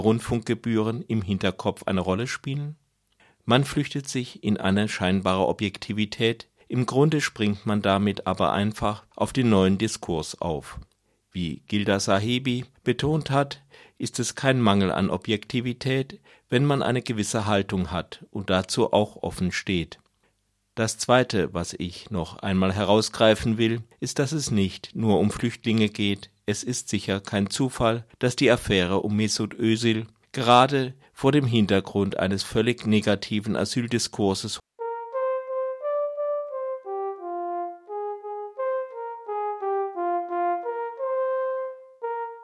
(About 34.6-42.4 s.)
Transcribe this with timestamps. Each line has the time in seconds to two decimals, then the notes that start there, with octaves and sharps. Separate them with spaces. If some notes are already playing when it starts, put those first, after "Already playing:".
34.80 A#4
35.14 C5
35.49 C5
35.82 D5
36.17 D5
36.51 C5
36.86 G4
37.20 F4
37.89 G#4
38.23 G#4
38.58 C5
38.93 A#4
39.28 G#4
39.61 G4
39.96 F4
40.30 F4
40.65 A#4
41.00 C5
42.03 A#4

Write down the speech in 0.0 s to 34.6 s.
Rundfunkgebühren im Hinterkopf eine Rolle spielen? Man flüchtet sich in eine scheinbare Objektivität, im Grunde springt man damit aber einfach auf den neuen Diskurs auf. Wie Gilda Sahibi betont hat, ist es kein Mangel an Objektivität, wenn man eine gewisse Haltung hat und dazu auch offen steht. Das Zweite, was ich noch einmal herausgreifen will, ist, dass es nicht nur um Flüchtlinge geht. Es ist sicher kein Zufall, dass die Affäre um Mesut Özil gerade vor dem Hintergrund eines völlig negativen Asyldiskurses